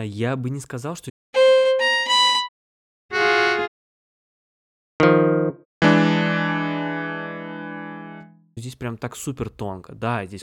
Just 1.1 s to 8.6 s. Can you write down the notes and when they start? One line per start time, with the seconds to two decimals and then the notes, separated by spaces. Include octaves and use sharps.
1.34 C5
1.80 A#5
2.08 B5
3.13 F4 F#4 G#4
5.00 D#3 F3
5.82 E3 G#3 D4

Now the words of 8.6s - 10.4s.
здесь прям так супер тонко. Да, здесь,